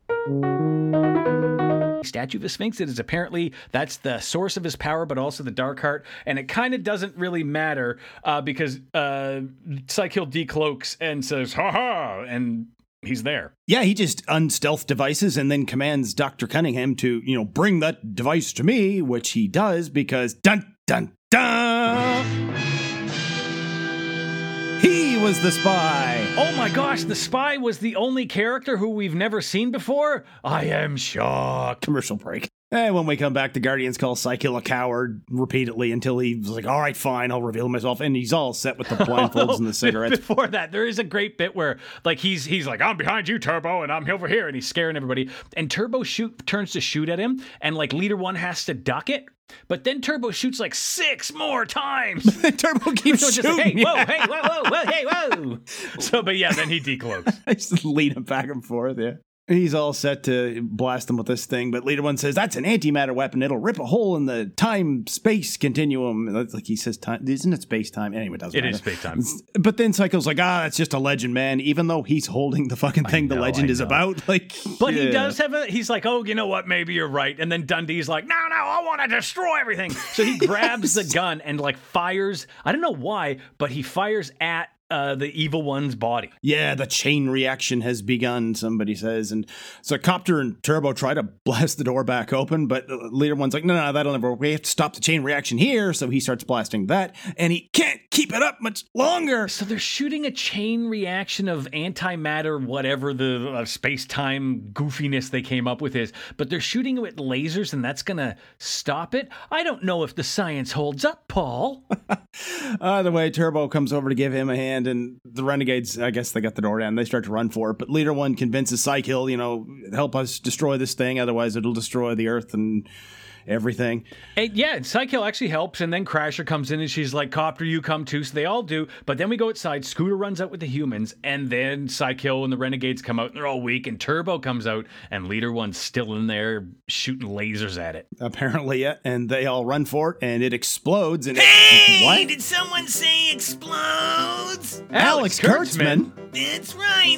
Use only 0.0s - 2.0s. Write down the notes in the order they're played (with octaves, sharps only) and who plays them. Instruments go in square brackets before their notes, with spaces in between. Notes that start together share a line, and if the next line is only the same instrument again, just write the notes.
[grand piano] A#4
[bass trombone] C#3
[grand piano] F#4
[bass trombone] D#3
[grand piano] D#4
F#4
E4
[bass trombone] D#3 [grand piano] B3
[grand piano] B3
[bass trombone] D#3 [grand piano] F#4
[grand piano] D#4
D#4